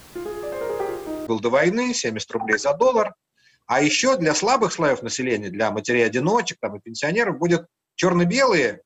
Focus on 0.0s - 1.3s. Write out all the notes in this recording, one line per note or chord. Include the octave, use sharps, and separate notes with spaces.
F4
G#4
D5
C5
A#4
G#4
G4
F4
D#4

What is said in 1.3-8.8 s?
был до войны, 70 рублей за доллар. А еще для слабых слоев населения, для матерей-одиночек там, и пенсионеров будет черно-белые